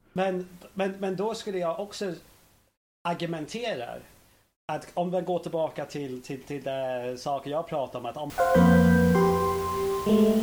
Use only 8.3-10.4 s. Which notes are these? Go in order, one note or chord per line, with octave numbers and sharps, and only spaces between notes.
C5 F5 F#5
F2 A#3 B4 B5 G6
G4 C6
G#3 A3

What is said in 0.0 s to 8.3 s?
Men, men, men då skulle jag också argumentera att om vi går tillbaka till, till, till det saker jag pratar om, att om